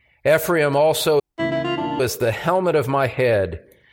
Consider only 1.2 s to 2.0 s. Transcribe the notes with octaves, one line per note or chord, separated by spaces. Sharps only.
C#2 C#3 E3 A#3 E4
E4
F4
C#3 E3 A#3 D4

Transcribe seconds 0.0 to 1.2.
Ephraim also